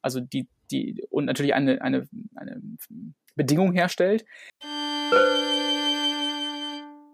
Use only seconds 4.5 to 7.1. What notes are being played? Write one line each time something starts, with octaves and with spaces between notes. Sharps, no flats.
D4 G6
B4 C5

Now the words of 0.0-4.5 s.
Also die, die, und natürlich eine, eine, eine Bedingung herstellt,